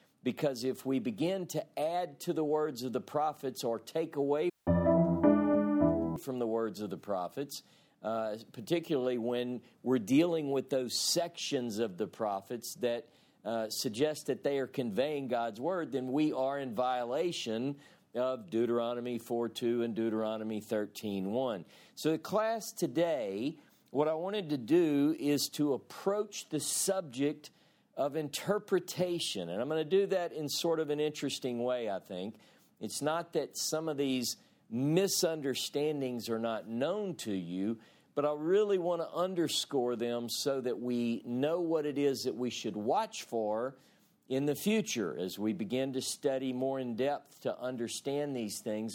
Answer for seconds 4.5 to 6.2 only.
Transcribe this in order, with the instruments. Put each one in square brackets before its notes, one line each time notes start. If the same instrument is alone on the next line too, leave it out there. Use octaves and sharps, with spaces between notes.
[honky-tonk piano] F2 D5
E4
E3
E4
G#3 D4
G#3
E2 E4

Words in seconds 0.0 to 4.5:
Because if we begin to add to the words of the prophets or take away